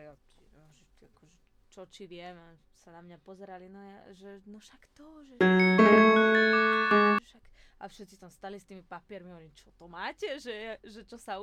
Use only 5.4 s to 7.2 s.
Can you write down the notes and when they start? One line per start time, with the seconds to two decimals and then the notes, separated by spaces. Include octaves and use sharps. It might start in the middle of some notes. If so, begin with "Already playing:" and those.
5.41 F#3 G#6
5.60 C#7
5.78 A3 C#6
5.85 G#3
5.92 A3
5.98 G#6
6.16 F#6
6.35 A6
6.53 D6
6.73 F#6
6.91 G#3 D6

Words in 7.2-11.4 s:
však a všetci tam stali s tými papiermi, hovorím, čo to máte, že, že čo sa